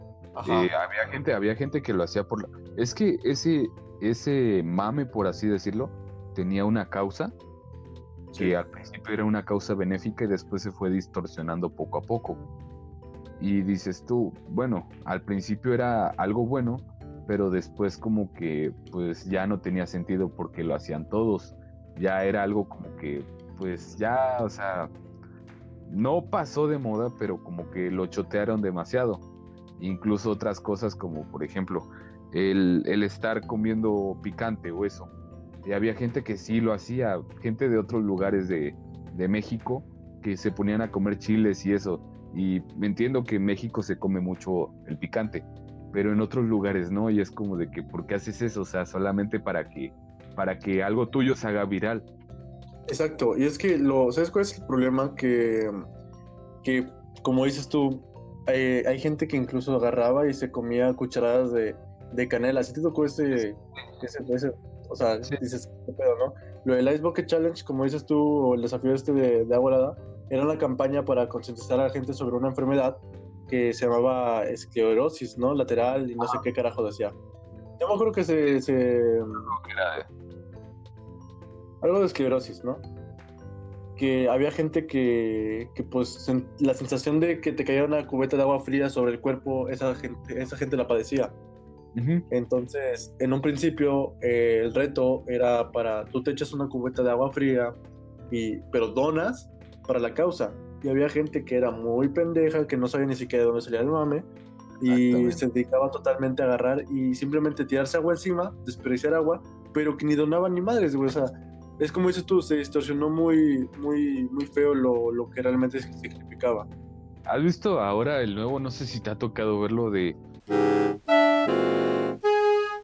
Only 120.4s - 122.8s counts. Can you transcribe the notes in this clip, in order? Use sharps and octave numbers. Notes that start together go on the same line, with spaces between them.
G#2 C#3 E3 G4
D4 E5
A#2 E3 G#3 C4 F4 F#4
G#4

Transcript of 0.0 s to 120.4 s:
eh, había gente, había gente que lo hacía por la... Es que ese, ese mame, por así decirlo, tenía una causa que al principio era una causa benéfica y después se fue distorsionando poco a poco. Y dices tú, bueno, al principio era algo bueno, pero después como que pues ya no tenía sentido porque lo hacían todos ya era algo como que, pues ya, o sea, no pasó de moda, pero como que lo chotearon demasiado. Incluso otras cosas como, por ejemplo, el, el estar comiendo picante o eso. Y había gente que sí lo hacía, gente de otros lugares de, de México que se ponían a comer chiles y eso. Y me entiendo que en México se come mucho el picante, pero en otros lugares no, y es como de que, ¿por qué haces eso? O sea, solamente para que, para que algo tuyo se haga viral. Exacto, y es que, lo, ¿sabes cuál es el problema? Que, que como dices tú, eh, hay gente que incluso agarraba y se comía cucharadas de, de canela. ¿Sí te tocó ese, ese, o sea, dices, ¿qué pedo, no? Lo del Ice Bucket Challenge, como dices tú, el desafío este de, de agua era una campaña para concientizar a la gente sobre una enfermedad que se llamaba esclerosis, ¿no? Lateral y no sé qué carajo decía. Yo me acuerdo que se... se... Algo de esclerosis, ¿no? Que había gente que, que, pues la sensación de que te caía una cubeta de agua fría sobre el cuerpo, esa gente, esa gente la padecía. Entonces, en un principio, eh, el reto era para tú te echas una cubeta de agua fría, y, pero donas para la causa. Y había gente que era muy pendeja, que no sabía ni siquiera de dónde salía el mame, y se dedicaba totalmente a agarrar y simplemente tirarse agua encima, desperdiciar agua, pero que ni donaban ni madres, güey. O sea, es como dices tú, se distorsionó muy, muy, muy feo lo, lo que realmente significaba. ¿Has visto ahora el nuevo? No sé si te ha tocado verlo de